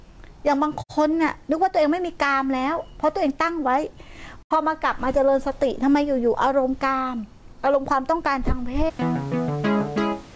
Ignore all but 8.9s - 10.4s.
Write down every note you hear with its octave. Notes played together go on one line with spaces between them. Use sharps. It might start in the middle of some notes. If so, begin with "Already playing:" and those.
E3 B3
C#3
E3 B3
D3
G#3 C#4 E4 G#4
D3
G#3 C#4 E4 G#4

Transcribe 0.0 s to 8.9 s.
อย่างบางคนน่ะ นึกว่าตัวเองไม่มีกามแล้ว เพราะตัวเองตั้งไว้พอมากลับมาเจริญสติทำไมอยู่ๆอารมณ์กามอารมณ์ความต้องการทางเพ